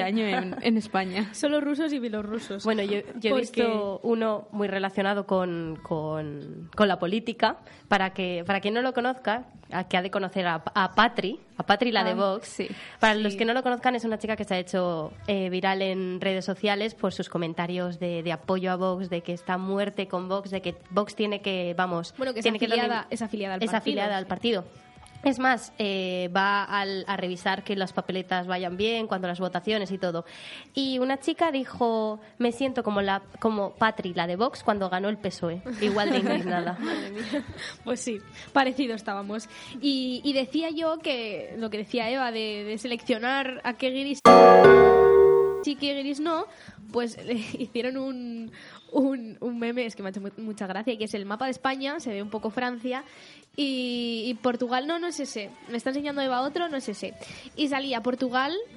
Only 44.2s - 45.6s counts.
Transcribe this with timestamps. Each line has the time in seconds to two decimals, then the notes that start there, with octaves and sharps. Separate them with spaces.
44.25 F#3 B3 C#4 A#4 E5 F#5 D6
44.64 D2 G4 A#4